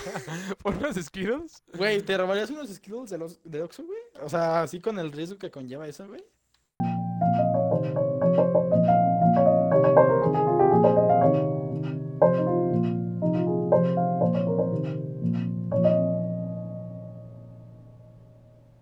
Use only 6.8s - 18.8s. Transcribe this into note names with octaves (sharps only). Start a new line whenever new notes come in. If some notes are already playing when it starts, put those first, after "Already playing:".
Already playing: A#2 F3 G5
A#2 F3 F5
D#5
C#5
C3 D#3 C5
C#5
C3 F3 C#5
C5
C5
A#2 F3 D#5
F5
A#2 F3 F5
C#5
D#5
C3 D#3 C#5
C#5
C5
A#4
C3 D#3 G#4
G#4
F4
G4
A#2 F3 G#4
C5
D#5
F5
C3 D#3 C#5
C3 D#3
C3 F3 C5
D#4
F4
A#2 F3
C3 F3 D#4
F4
G#4
C3 F3 C5
F5
A#2 F3 C5
C#5
A#4
C5
C3 D#3
A#2 F3
A#2 F3 C#5
D#5